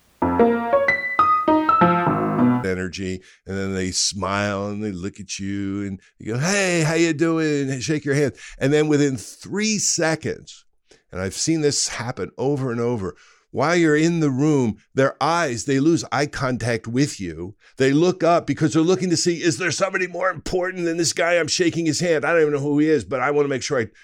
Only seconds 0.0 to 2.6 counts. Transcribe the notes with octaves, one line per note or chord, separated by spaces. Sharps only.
F2
A#3
C#5
B6
D#6
D#4
E6
F3
G#1
B2